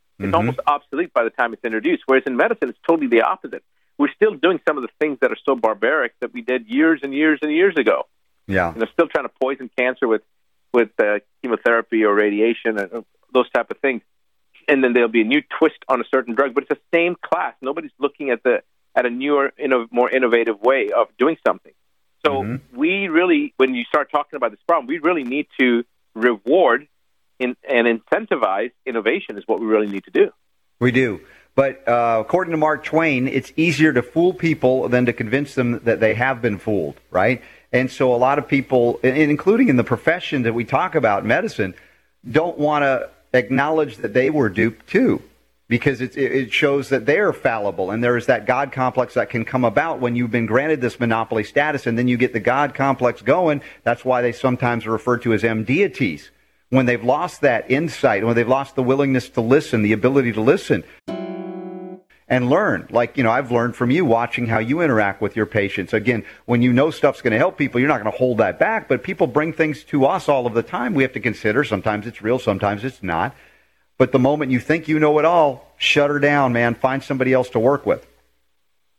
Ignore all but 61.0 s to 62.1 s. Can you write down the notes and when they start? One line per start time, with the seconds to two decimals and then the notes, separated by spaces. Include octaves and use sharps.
61.08 F#3 G3 E4 F4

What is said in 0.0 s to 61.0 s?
It's mm-hmm. almost obsolete by the time it's introduced. Whereas in medicine, it's totally the opposite. We're still doing some of the things that are so barbaric that we did years and years and years ago. Yeah. You know, still trying to poison cancer with with uh, chemotherapy or radiation and uh, those type of things. And then there'll be a new twist on a certain drug, but it's the same class. Nobody's looking at the at a newer, inno- more innovative way of doing something. So we really, when you start talking about this problem, we really need to reward in, and incentivize innovation is what we really need to do. We do. But uh, according to Mark Twain, it's easier to fool people than to convince them that they have been fooled, right? And so a lot of people, including in the profession that we talk about, medicine, don't want to acknowledge that they were duped too, because it, it shows that they're fallible, and there is that God complex that can come about when you've been granted this monopoly status, and then you get the God complex going. That's why they sometimes are referred to as M deities. When they've lost that insight, when they've lost the willingness to listen, the ability to listen